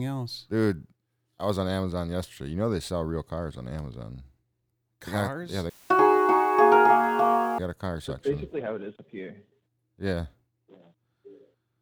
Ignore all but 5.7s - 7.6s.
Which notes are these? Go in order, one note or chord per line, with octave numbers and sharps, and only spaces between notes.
F#4
D#4 G#4
D#4 F#4
A#3 G#4
A#4
A#3 G#4
A#3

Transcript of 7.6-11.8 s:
got a car That's section. basically how it is up here. Yeah.